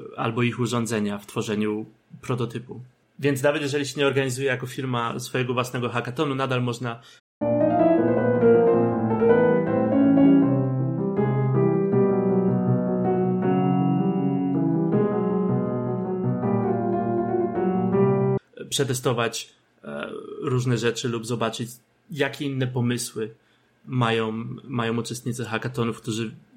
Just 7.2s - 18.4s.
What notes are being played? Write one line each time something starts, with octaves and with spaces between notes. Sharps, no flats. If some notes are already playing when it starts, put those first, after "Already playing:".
A#2 D4 D5
F3 D#4 D#5
F5
F3 E4 E5
A#2 B3 B4
C5
A#2 B3 B4
F3
A#3 A#4
F3
C4 C5
A#2
A2
A2 A4
A#4
E3 B3 B4
G3
A2 C4 C5
A2
C#4 C#5
E3
C#4 C#5
G3
C3 C4 C5
C3
E3
G3
C3 G#3 G#4
C3
E3 G3 G4
G3
B2 G3 G4
F#3
F#3
B2
B2
F#3
F#3 F#4
B2
C#3 F#3 F#4
C#3
E3
G3
C#3
C#3
E3
G3
B2 G#3 G#4
F#3
F#3
B2
B2
F#3
F#3
B2
A#2 G3 G4
G3 F#4
F4
G3
F4
A#2
A#2 F4
F#4
G3 F4
F#3 G3 F#4
A#2
C3 G3 G4
C3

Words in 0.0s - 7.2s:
albo ich urządzenia w tworzeniu prototypu. Więc nawet jeżeli się nie organizuje jako firma swojego własnego hackathonu, nadal można